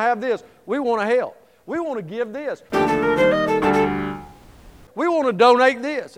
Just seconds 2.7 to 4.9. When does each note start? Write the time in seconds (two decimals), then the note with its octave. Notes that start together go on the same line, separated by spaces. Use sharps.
2.72 D#2 D3 F3 A3 D4 G4
2.87 A4
3.02 A#4
3.17 D#3 G3 A#3 C5
3.31 D#5
3.47 A4
3.62 D2 D3 G3 A4
3.73 A4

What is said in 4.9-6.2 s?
We want to donate this.